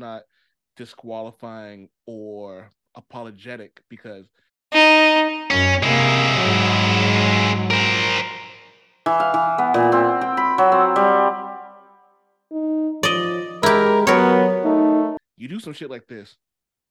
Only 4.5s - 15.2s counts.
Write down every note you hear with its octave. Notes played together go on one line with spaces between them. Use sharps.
D#4
F#2 C#4
C3 G#3 A#3 E4
G#2 F#3
A#4 C5
E3
F5
E3
B3
A#2
C4
G5
B5
F#3
C4
G3
D#4
F3 D5 D#5
G#3 E4 G4 A#4
F#3 B3 A#4 C#5
A3 D#4